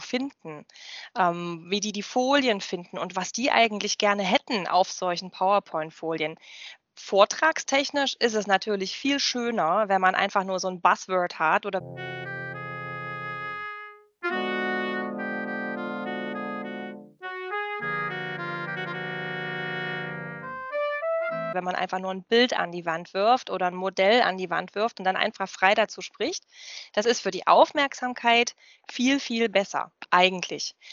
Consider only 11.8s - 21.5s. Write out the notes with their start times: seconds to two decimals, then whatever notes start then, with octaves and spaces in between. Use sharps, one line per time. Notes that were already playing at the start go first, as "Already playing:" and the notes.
Already playing: F2 C3 E3
11.97 F#4
12.25 G4
12.54 G#4
14.23 F4
14.30 D3 F3 G#3 B3 F#4
15.17 G4
15.46 G4
15.75 F4
16.05 F#4
16.35 G#4
16.64 F#4
17.22 F#4
17.51 G#4
17.80 G2 D3 F3 A#3 G#4
18.09 F#4
18.39 F4
18.68 G4
18.77 F#4
18.86 F4
18.94 F#4
20.43 C5
20.72 D5
21.02 E5
21.21 F5
21.30 E3 A3 C4 E5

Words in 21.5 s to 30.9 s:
wenn man einfach nur ein Bild an die Wand wirft oder ein Modell an die Wand wirft und dann einfach frei dazu spricht. Das ist für die Aufmerksamkeit viel, viel besser, eigentlich.